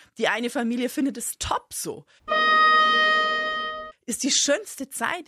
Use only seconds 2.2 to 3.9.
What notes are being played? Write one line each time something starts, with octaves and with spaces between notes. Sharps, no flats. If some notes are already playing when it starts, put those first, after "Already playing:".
D#5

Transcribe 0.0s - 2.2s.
Die eine Familie findet es top so.